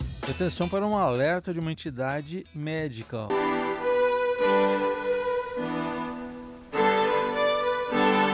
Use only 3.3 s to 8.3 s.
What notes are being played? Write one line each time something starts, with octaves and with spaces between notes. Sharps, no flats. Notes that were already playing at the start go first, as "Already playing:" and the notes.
Already playing: E3 B3 D4 G4
B4
D3 G3 D4 B4
B4
E3 B3 D4
D3 G3 B3 D4 A4
B4
D5
B4
D3 G3 B3 D4 A4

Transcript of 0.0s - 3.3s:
Atenção para um alerta de uma entidade médica.